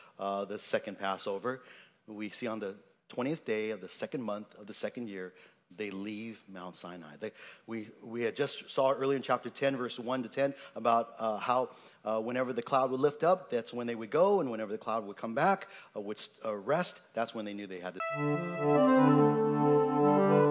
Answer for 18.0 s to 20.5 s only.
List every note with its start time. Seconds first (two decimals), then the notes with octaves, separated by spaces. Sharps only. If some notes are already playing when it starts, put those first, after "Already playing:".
Already playing: E5
18.13 D3
18.33 F3
18.55 D3
18.67 E5
18.75 C4 D5
18.87 C5
18.96 D3 B4
19.07 A4
19.17 A3 A4
19.38 D3
19.60 C4
19.81 D3
20.02 G3 A4
20.17 G4
20.23 D3
20.30 B4